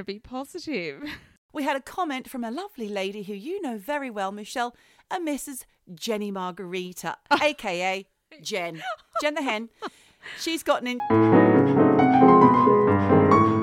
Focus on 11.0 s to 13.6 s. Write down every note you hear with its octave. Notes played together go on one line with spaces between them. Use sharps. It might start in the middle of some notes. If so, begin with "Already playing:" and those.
Already playing: G#5
A2
F#3 B3 D#4
C#3
F#3 A3 C4 D#4
C3 F#5
G5
F3 G#3 C4
C6
B2 B5
C6
G#3 B3
G2
D#3 G#3 C4
A2 C#6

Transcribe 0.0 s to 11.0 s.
be positive. We had a comment from a lovely lady who you know very well, Michelle, a Mrs. Jenny Margarita, aka Jen, Jen the hen. She's gotten in